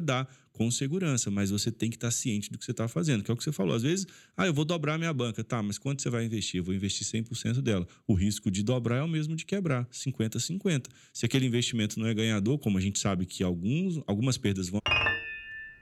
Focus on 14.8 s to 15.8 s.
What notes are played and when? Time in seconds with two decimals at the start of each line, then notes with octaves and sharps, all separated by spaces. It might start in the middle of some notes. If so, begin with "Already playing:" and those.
14.86 F7
14.91 D#7
14.96 F7
15.01 E7
15.06 A6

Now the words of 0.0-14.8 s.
Dá, com segurança, mas você tem que estar ciente do que você está fazendo, que é o que você falou. Às vezes, ah, eu vou dobrar minha banca. Tá, mas quanto você vai investir? Eu vou investir 100% dela. O risco de dobrar é o mesmo de quebrar, 50-50. Se aquele investimento não é ganhador, como a gente sabe que alguns, algumas perdas vão